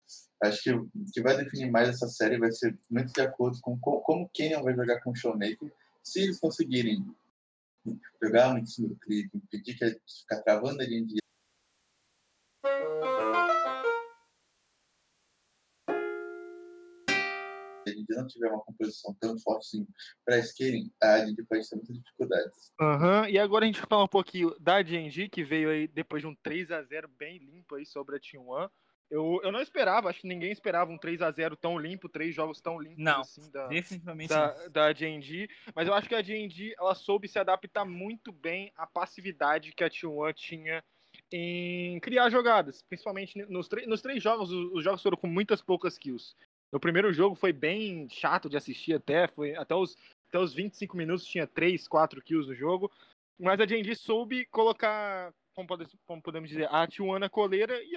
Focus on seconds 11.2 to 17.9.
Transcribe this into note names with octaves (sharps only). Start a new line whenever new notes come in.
C#4
D#3
C4
A2
F4
E5
C4
A#4
F4 G#4
G4 D#5 F5